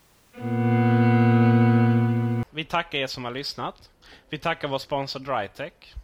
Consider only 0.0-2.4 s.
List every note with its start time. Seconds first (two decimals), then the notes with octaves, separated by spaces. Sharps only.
0.38 A#2 B3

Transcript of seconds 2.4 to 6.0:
Vi tackar er som har lyssnat. Vi tackar vår sponsor Drytech.